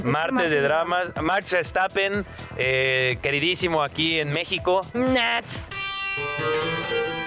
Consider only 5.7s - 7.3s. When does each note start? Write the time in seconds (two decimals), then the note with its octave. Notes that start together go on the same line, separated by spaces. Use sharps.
5.72 G4
6.17 D3
6.39 D#3
6.54 G#4
6.60 E3 G4
6.76 F3
6.84 G4
6.90 A#3
7.06 E3